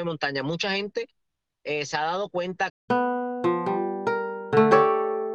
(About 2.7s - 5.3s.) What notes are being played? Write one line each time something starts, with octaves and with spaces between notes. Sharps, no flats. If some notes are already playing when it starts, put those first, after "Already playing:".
B3
F3
G3
A#4
D3 A3
G4 A4 C#5 D5